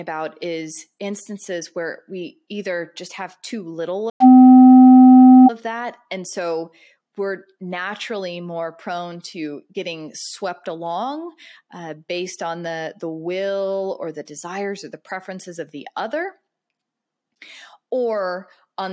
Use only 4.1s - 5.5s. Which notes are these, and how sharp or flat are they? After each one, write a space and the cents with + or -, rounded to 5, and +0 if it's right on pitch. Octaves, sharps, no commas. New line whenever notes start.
C4 -40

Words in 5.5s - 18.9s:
of that. And so we're naturally more prone to getting swept along uh, based on the, the will or the desires or the preferences of the other. Or on